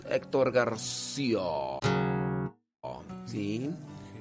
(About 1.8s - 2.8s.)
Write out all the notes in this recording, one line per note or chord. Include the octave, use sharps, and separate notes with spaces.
D#2 C#3 F#3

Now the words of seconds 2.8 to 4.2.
Sí.